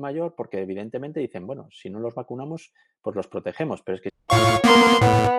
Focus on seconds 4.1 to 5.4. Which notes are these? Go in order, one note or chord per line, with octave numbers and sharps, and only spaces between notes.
A2 F4 C#5 F5 C#6
A#3 B3 A#4 C6
A2 B3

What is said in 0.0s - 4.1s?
mayor porque evidentemente dicen, bueno, si no los vacunamos, pues los protegemos, pero es que